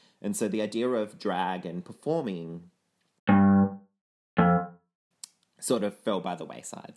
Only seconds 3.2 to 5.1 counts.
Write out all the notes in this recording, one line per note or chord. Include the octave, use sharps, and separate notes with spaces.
G2
F2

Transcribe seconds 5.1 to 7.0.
sort of fell by the wayside.